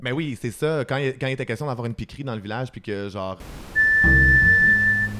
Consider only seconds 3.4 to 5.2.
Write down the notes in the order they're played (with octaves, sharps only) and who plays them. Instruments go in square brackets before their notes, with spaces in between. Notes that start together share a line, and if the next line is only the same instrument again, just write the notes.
[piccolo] A6
[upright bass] C2 D3
F#2
G#2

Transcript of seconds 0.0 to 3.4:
Mais oui, c'est ça. Quand il, quand il était question d'avoir une piquerie dans le village, puis que genre